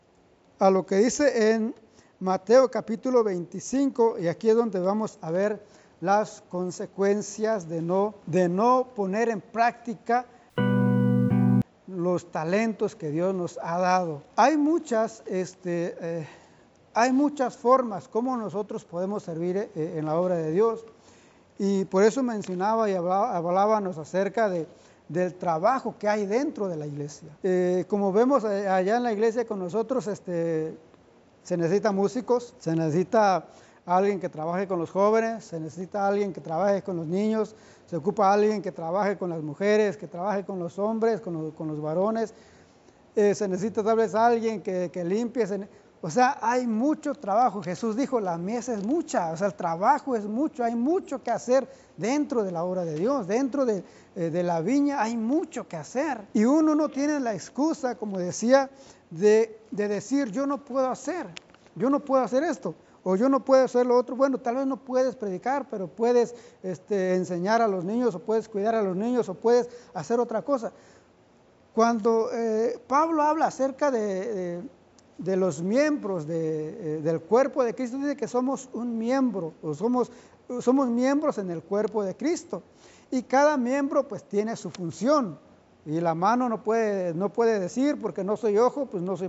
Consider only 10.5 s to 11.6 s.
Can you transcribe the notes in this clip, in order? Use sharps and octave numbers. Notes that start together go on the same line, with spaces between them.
B2 G3 B3 B4
B2 G3 B3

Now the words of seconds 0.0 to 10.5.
a, lo que dice en Mateo capítulo 25 y aquí es donde vamos a ver las consecuencias de no, de no poner en práctica